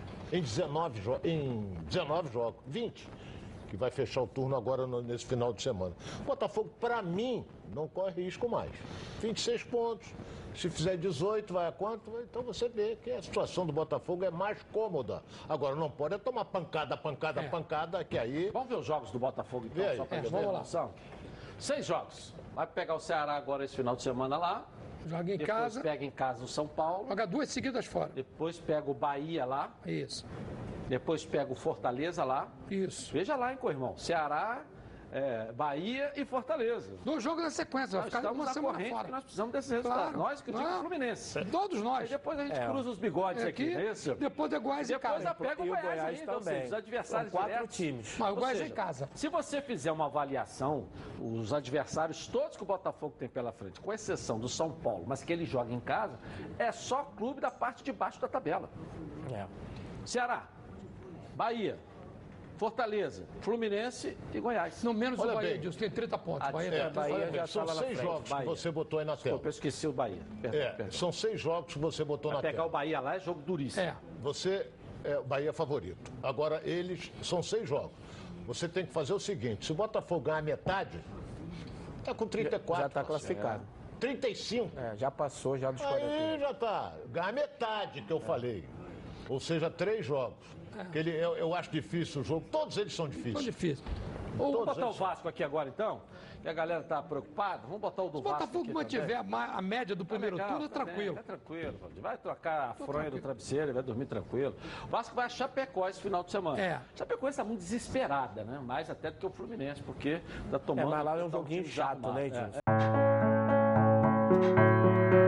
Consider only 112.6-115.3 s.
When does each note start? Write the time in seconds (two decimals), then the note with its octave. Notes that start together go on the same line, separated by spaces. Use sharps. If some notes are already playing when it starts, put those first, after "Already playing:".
112.67 A2
112.94 C#4
113.22 A3
113.49 C#4
113.76 A2
114.03 A2
114.30 F#3
114.57 A2
114.84 F#3
115.12 F#3